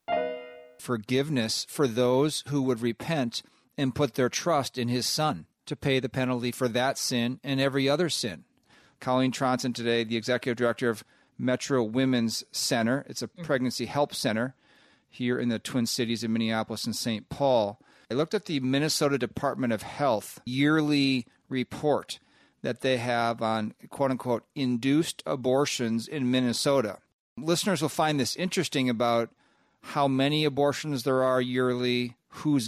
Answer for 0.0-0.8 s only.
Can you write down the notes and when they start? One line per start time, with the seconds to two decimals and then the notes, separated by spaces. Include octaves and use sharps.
0.08 F5
0.12 D#5
0.16 B4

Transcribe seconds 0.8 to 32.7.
forgiveness for those who would repent and put their trust in His Son to pay the penalty for that sin and every other sin. Colleen Tronson today, the executive director of Metro Women's Center. It's a mm-hmm. pregnancy help center here in the Twin Cities of Minneapolis and St. Paul. I looked at the Minnesota Department of Health yearly report that they have on quote unquote induced abortions in Minnesota. Listeners will find this interesting about how many abortions there are yearly, who's